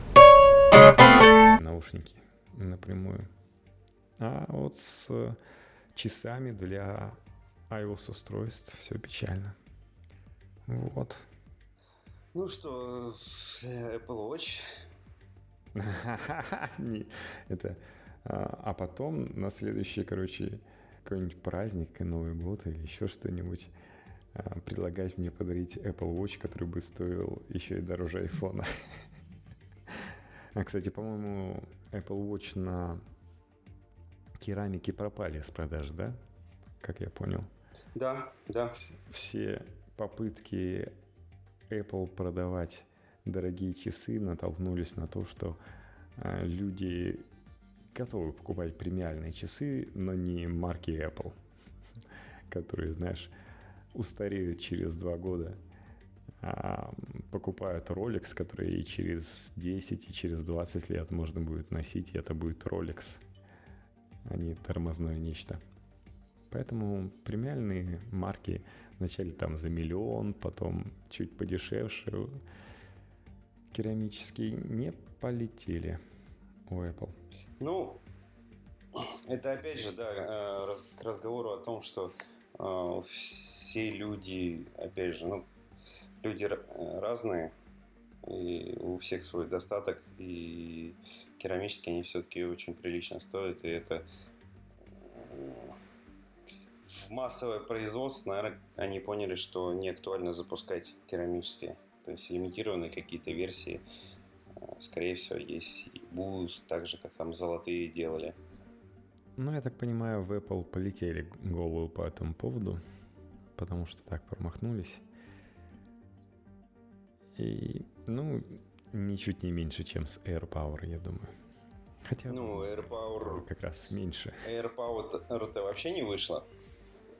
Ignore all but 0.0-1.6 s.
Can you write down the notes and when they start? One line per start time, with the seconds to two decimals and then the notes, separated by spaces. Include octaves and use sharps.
0.16 C#5
0.72 C#3 F#3 G#3 D#4
0.98 A3 B3 C4 F4
1.20 A3 A4